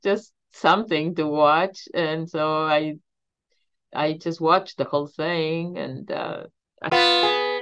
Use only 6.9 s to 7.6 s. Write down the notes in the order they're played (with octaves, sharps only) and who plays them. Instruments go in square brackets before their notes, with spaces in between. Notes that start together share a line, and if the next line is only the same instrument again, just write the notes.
[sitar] B3 [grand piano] F4
[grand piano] G#4